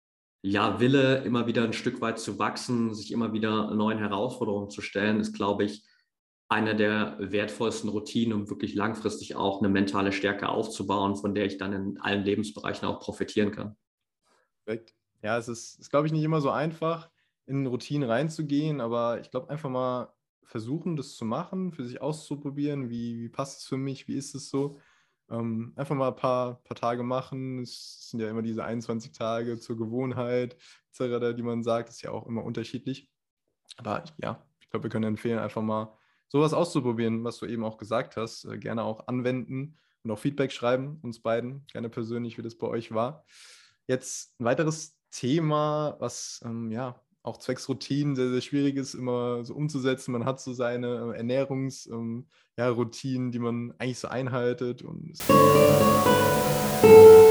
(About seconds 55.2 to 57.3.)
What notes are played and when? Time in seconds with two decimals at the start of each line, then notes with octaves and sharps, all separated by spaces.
55.29 D3 C#5
55.48 D2
55.55 D5
55.68 D2
55.80 C#5
55.87 D2
56.06 D3 B4
56.25 D2
56.45 D2
56.64 D2
56.83 F#2 A4
57.02 F#2